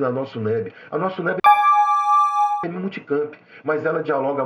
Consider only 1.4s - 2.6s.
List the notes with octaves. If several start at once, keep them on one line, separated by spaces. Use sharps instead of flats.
G#5 D6